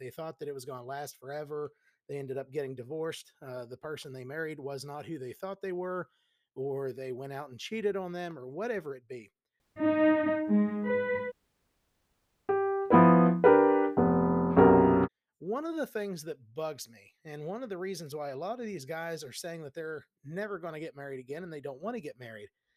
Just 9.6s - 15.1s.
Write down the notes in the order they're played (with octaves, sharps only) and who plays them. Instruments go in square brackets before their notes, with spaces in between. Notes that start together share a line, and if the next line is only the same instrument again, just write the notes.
[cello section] D#4
G#3
B4
[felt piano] G4
F3 B3 E4 B4
D4 G4 A#4 B4
F1 B3
B1 F#2 C3 B3 A#4